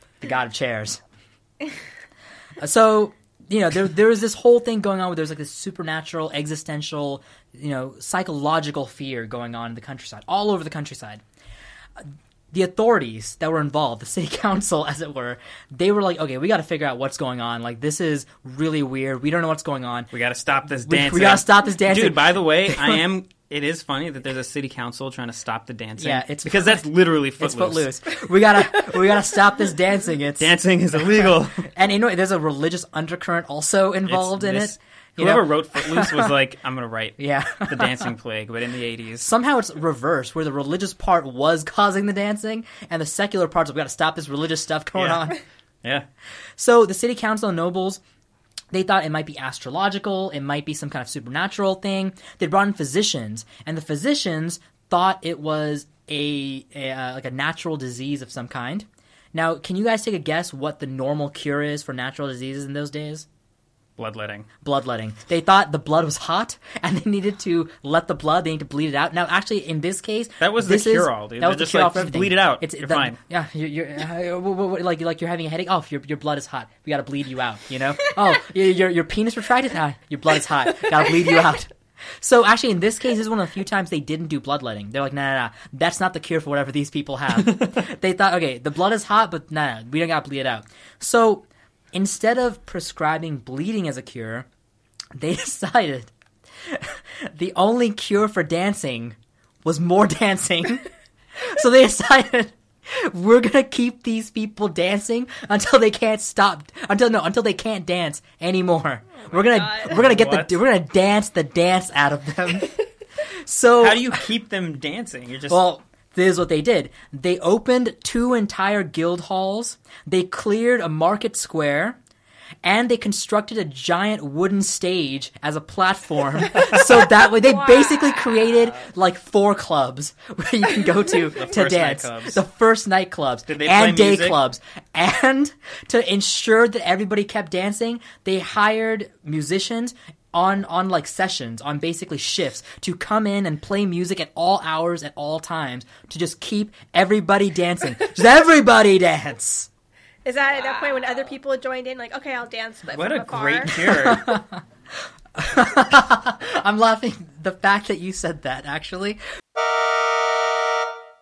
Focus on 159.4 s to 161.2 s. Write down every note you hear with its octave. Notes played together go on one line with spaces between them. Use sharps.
A#4 D#5 E5 F#5 D6 F6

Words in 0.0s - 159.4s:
the god of chairs. So you know there there was this whole thing going on where there's like this supernatural, existential, you know, psychological fear going on in the countryside, all over the countryside. The authorities that were involved, the city council, as it were, they were like, "Okay, we got to figure out what's going on. Like, this is really weird. We don't know what's going on. we got to stop this We- we gotta stop this dancing." Dude, by the way, I am. It is funny that there's a city council trying to stop the dancing. Yeah, it's because that's literally footloose. It's footloose. We gotta we gotta stop this dancing. It's Dancing is illegal. And you know, there's a religious undercurrent also involved in It's- it. You Whoever know? wrote Footloose was like, I'm gonna write Yeah. the dancing plague, but in the 80s. Somehow it's reversed, where the religious part was causing the dancing, and the secular parts we got to stop this religious stuff going Yeah. on. Yeah, So the city council and nobles, they thought it might be astrological, it might be some kind of supernatural thing. They brought in physicians, and the physicians thought it was a, a uh, like a natural disease of some kind. Now, can you guys take a guess what the normal cure is for natural diseases in those days? Bloodletting. bloodletting. They thought the blood was hot, and they needed to let the blood. They need to bleed it out. Now, actually, in this case, That was the cure-all, dude. That was They're the just cure-all like, for just everything. bleed it out. It's You're that- fine. Yeah, you're, you're uh, like like you're having a headache. Oh, your your blood is hot. We got to bleed you out. You know. Oh, your your, penis retracted. Ah, your blood is hot. Got to bleed you out. So actually, in this case, this is one of the few times they didn't do bloodletting. They're like, nah, nah, nah, that's not the cure for whatever these people have. they thought, okay, the blood is hot, but nah, nah, we don't gotta bleed it out. So instead of prescribing bleeding as a cure, they decided the only cure for dancing was more dancing. so they decided we're gonna keep these people dancing until they can't stop until no until they can't dance anymore. Oh we're gonna God. we're gonna get What? the we're gonna dance the dance out of them. so How do you keep them dancing? You're just well, this is what they did. They opened two entire guild halls. They cleared a market square. And they constructed a giant wooden stage as a platform. so that way, they basically created like four clubs where you can go to to dance. The first nightclubs and day music? clubs. And to ensure that everybody kept dancing, they hired musicians on on like sessions on basically shifts to come in and play music at all hours at all times to just keep everybody dancing just everybody dance Is that at that point when other people joined in, like, okay, I'll dance, but what a afar? great cure. i'm laughing the fact that you said that actually